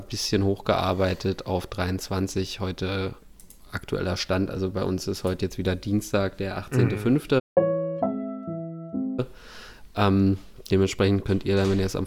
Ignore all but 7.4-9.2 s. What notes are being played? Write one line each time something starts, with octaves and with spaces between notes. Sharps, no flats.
E3 C#5
G#3 C4 E5
E3
G#3 C4